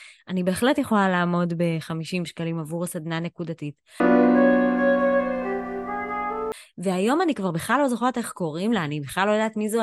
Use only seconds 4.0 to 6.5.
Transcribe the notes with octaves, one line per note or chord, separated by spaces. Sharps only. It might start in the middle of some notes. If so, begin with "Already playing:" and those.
Already playing: F#3 B3 D4 F4 B4
C5
C#5
C5
C#5
C#5
C5
G4
G4
G#4
G#4
A4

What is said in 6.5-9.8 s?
והיום אני כבר בכלל לא זוכרת איך קוראים לה, אני בכלל לא יודעת מי זו